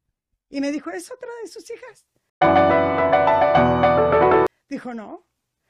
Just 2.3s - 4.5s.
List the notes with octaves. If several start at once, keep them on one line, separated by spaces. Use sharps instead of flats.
F#2 E3 D5 F#5
D5 F#5
B4 E5
B4 E5
D5 F#5
E5 A5
D5 F#5
E2 B2 D5 F#5
D5 F#5
A4 D5
A4 D5
F#4 B4
E4 A4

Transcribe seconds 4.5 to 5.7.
Dijo, no,